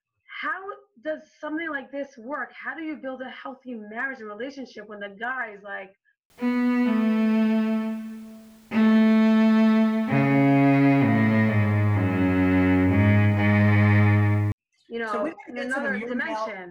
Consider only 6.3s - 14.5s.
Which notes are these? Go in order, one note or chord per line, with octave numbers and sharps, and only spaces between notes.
B3
A3
A3
C#3
A2
G#2
F#2
G#2
G#2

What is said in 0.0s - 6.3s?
how does something like this work? How do you build a healthy marriage and relationship when the guy is like,